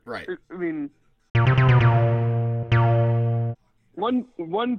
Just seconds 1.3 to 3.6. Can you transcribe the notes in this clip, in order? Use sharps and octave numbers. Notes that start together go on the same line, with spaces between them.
A#2
C3
C3
B2
A#2
A#2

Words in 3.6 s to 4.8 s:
one one